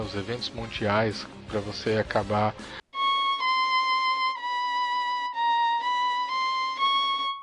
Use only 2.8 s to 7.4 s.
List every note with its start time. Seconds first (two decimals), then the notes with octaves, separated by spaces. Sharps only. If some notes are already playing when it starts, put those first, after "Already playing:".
2.96 C#6
3.44 C6
4.40 B5
5.35 A#5
5.83 B5
6.31 C6
6.79 C#6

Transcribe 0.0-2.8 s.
Os eventos mundiais para você acabar